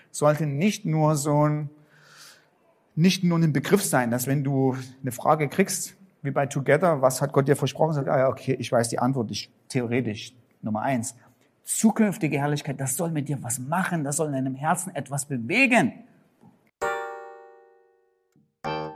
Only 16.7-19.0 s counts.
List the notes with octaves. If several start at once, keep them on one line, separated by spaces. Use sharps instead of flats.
F#4 G4 A#4 D5
D#2 G5 A5